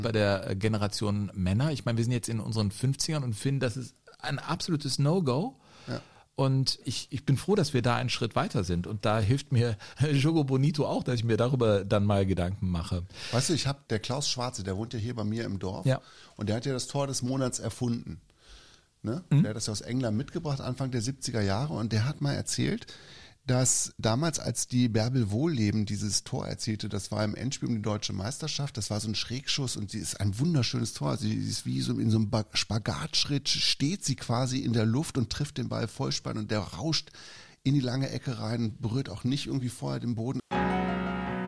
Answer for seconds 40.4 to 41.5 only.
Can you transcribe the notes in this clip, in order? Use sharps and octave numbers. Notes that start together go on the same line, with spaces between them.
C#2 B2 F#3 G#5
F#5
F5
F5
B2 F#3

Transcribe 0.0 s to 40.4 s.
bei der äh, Generation Männer. Ich meine, wir sind jetzt in unseren 50ern und finden, dass es ein absolutes No-Go. Ja. Und ich, ich bin froh, dass wir da einen Schritt weiter sind. Und da hilft mir Jogo Bonito auch, dass ich mir darüber dann mal Gedanken mache. Weißt du, ich habe der Klaus Schwarze, der wohnt ja hier bei mir im Dorf. Ja. Und der hat ja das Tor des Monats erfunden. Ne? Mhm. Der hat das aus England mitgebracht, Anfang der 70er Jahre. Und der hat mal erzählt, dass damals, als die Bärbel Wohlleben dieses Tor erzielte, das war im Endspiel um die deutsche Meisterschaft, das war so ein Schrägschuss und sie ist ein wunderschönes Tor. Sie ist wie so in so einem Spagatschritt, steht sie quasi in der Luft und trifft den Ball Vollspann und der rauscht in die lange Ecke rein, berührt auch nicht irgendwie vorher den Boden.